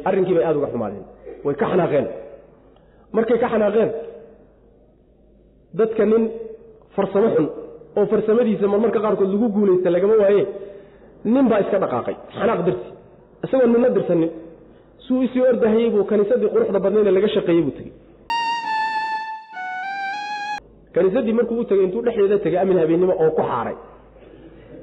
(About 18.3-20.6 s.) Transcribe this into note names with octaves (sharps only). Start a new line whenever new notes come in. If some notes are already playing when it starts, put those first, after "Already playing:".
Already playing: A#5
A5
F#5
G5
G#5